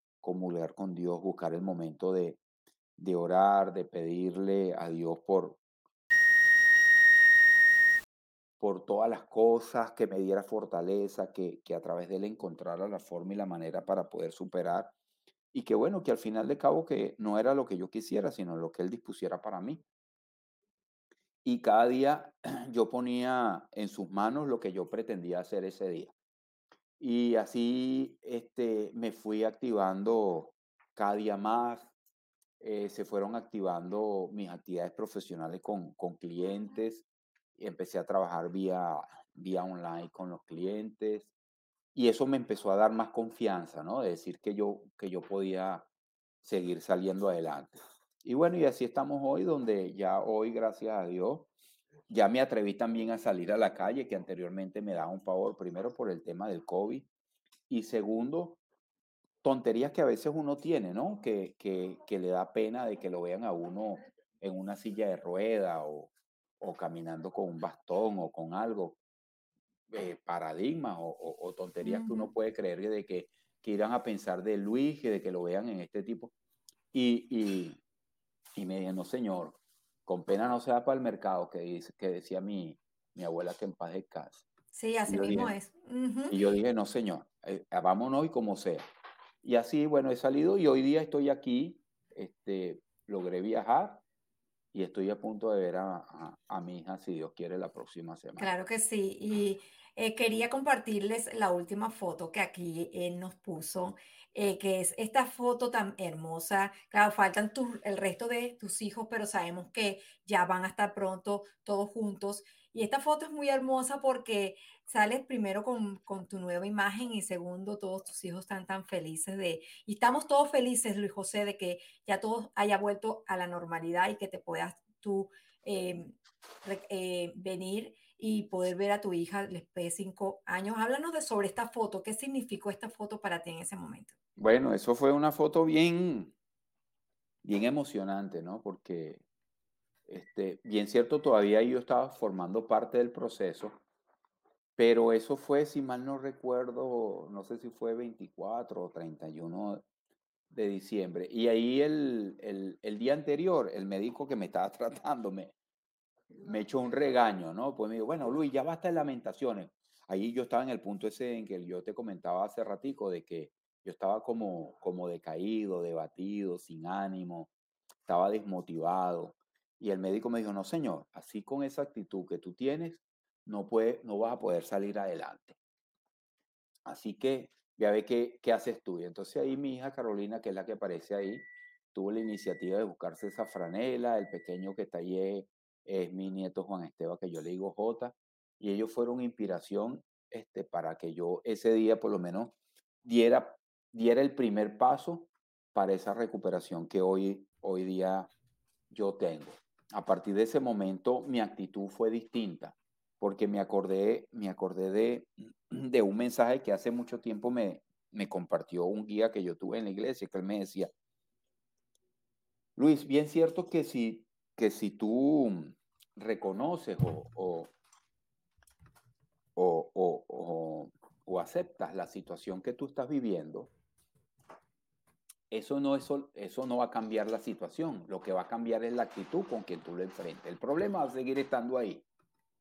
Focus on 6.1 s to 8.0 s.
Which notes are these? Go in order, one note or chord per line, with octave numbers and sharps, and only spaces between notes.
A#6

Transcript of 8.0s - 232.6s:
por todas las cosas, que me diera fortaleza, que, que a través de él encontrara la forma y la manera para poder superar. Y que bueno, que al final de cabo que no era lo que yo quisiera, sino lo que él dispusiera para mí. Y cada día yo ponía en sus manos lo que yo pretendía hacer ese día. Y así este, me fui activando cada día más, eh, se fueron activando mis actividades profesionales con, con clientes, empecé a trabajar vía, vía online con los clientes y eso me empezó a dar más confianza, ¿no? De decir que yo, que yo podía seguir saliendo adelante. Y bueno, y así estamos hoy, donde ya hoy, gracias a Dios, ya me atreví también a salir a la calle, que anteriormente me daba un favor, primero por el tema del COVID y segundo, tonterías que a veces uno tiene, ¿no? Que, que, que le da pena de que lo vean a uno en una silla de rueda o, o caminando con un bastón o con algo, eh, paradigmas o, tonterías que uno puede creer de que, que, irán a pensar de Luis y de que lo vean en este tipo. Y, y, y me dije, no señor, con pena no se va para el mercado, que, dice, que decía mi, mi abuela que en paz casa. Sí, así mismo es. Y yo dije, no señor, eh, vámonos y como sea. Y así, bueno, he salido y hoy día estoy aquí, este, logré viajar y estoy a punto de ver a, a, mi hija, si Dios quiere, la próxima semana. Claro que sí. Y eh, quería compartirles la última foto que aquí él nos puso, eh, que es esta foto tan hermosa. Claro, faltan el resto de tus hijos, pero sabemos que ya van a estar pronto todos juntos. Y esta foto es muy hermosa porque sales primero con, con, tu nueva imagen y segundo, todos tus hijos están tan felices de, y estamos todos felices, Luis José, de que ya todo haya vuelto a la normalidad y que te puedas tú em, eh, venir y poder ver a tu hija después de cinco años. Háblanos de sobre esta foto, ¿qué significó esta foto para ti en ese momento? Bueno, eso fue una foto bien, bien emocionante, ¿no? Porque este, bien cierto, todavía yo estaba formando parte del proceso, pero eso fue, si mal no recuerdo, no sé si fue 24 o 31 de diciembre. Y ahí el, el, día anterior, el médico que me estaba tratando me, me echó un regaño, ¿no? Pues me dijo, bueno, Luis, ya basta de lamentaciones. Ahí yo estaba en el punto ese en que yo te comentaba hace ratico de que yo estaba como, como decaído, debatido, sin ánimo, estaba desmotivado. Y el médico me dijo, no, señor, así con esa actitud que tú tienes, no, puede, no vas a poder salir adelante. Así que ya ve qué, qué haces tú. Y entonces ahí mi hija Carolina, que es la que aparece ahí, tuvo la iniciativa de buscarse esa franela, el pequeño que tallé es mi nieto Juan Esteban, que yo le digo J, y ellos fueron inspiración este, para que yo ese día por lo menos diera, diera el primer paso para esa recuperación que hoy, hoy día yo tengo a partir de ese momento mi actitud fue distinta, porque me acordé, me acordé de, un mensaje que hace mucho tiempo me, me compartió un guía que yo tuve en la iglesia, que él me decía, Luis, bien cierto que si, que si tú reconoces o, o, o, o aceptas la situación que tú estás viviendo, eso no, eso, eso no va a cambiar la situación. Lo que va a cambiar es la actitud con que tú lo enfrentes. El problema va a seguir estando ahí.